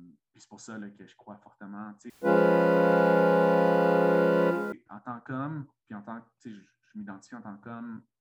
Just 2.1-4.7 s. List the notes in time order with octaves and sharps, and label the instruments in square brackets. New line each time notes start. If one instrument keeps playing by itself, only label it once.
[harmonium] F3 G#3 C#4 F4 B4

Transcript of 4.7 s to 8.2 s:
en tant qu'homme, puis en tant que, je, je m'identifie en tant qu'homme